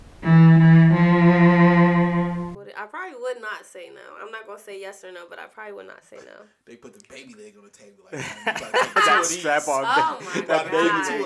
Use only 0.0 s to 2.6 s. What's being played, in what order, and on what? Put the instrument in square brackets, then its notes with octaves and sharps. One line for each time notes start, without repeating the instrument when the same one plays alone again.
[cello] E3
E3
F3